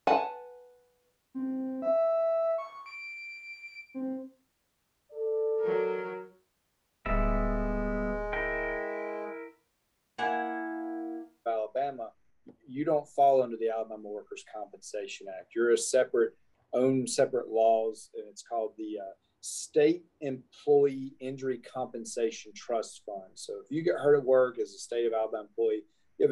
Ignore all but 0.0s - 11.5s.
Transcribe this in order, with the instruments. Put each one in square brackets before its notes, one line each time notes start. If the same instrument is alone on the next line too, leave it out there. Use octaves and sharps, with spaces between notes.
[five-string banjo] B4 F#5 G#5 A5
[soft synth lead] C4
E5
C#6
D7
C4
[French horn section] A4 D5
[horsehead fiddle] F#3 A#4
[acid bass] D1 [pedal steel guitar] G3 B3 E5 [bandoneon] G#3
[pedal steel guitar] E4 A#4 G5
[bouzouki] A#3 E4 F#5 G#5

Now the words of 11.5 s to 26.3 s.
Alabama, you don't fall under the Alabama Workers' Compensation Act. You're a separate, own separate laws, and it's called the uh, State Employee Injury Compensation Trust Fund. So if you get hurt at work as a state of Alabama employee, you have